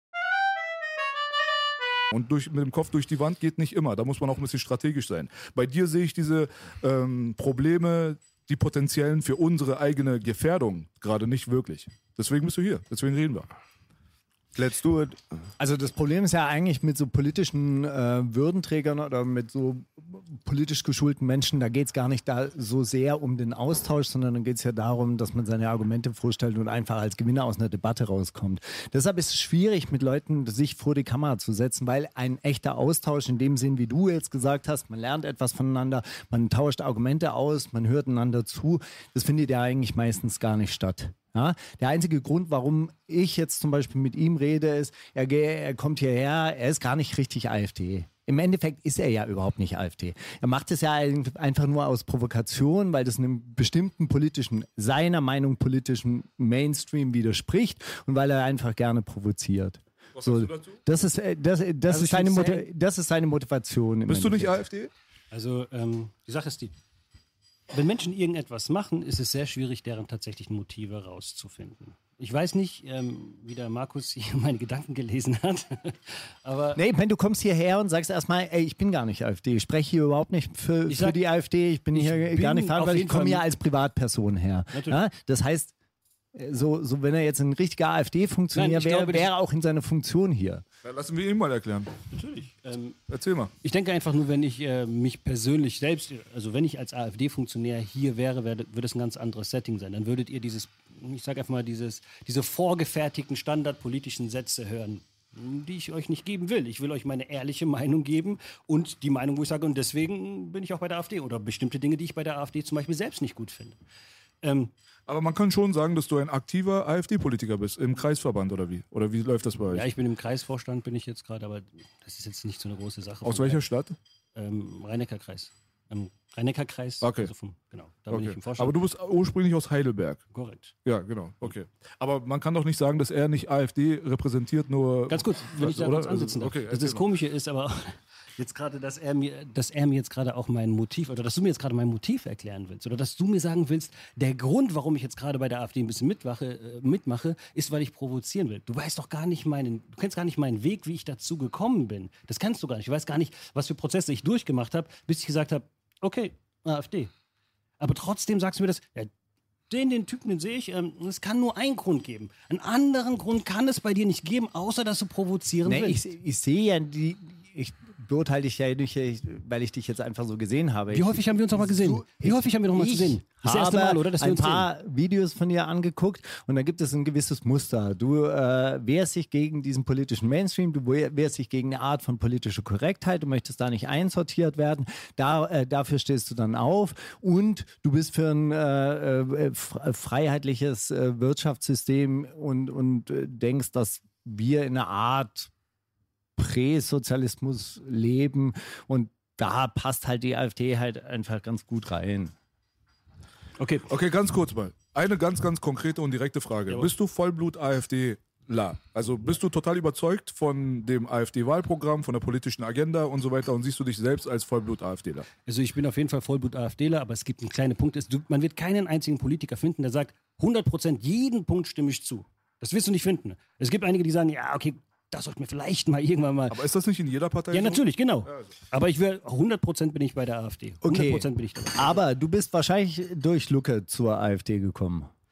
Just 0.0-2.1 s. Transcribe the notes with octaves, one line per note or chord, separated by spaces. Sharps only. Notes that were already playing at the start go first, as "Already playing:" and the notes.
F5
F#5
G5
E5
D#5
C#5
D5
D5
D#5
D5
B4